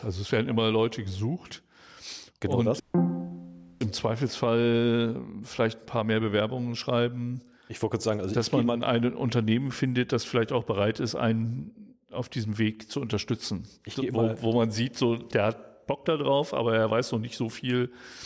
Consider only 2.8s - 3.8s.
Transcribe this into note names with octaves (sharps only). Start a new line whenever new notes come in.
F3 C4